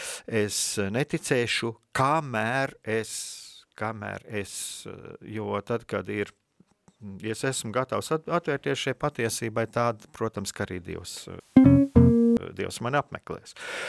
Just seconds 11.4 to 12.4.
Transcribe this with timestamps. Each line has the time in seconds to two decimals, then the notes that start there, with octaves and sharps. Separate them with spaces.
11.57 C4
11.64 F2 C3 C#4
11.96 F2 C3 A#3